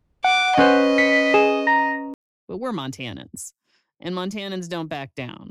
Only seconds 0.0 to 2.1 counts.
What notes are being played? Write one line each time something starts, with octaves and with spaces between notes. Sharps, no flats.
F#5 D6
C#4 B4 C5 D#5
B6 C#7
G#4 E7
A#5